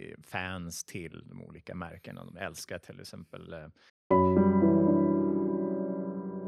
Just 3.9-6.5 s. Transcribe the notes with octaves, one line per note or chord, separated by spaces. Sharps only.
F#2 B5
G3
E3
D4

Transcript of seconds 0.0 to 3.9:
fans till de olika märkena. De älskar till exempel eh,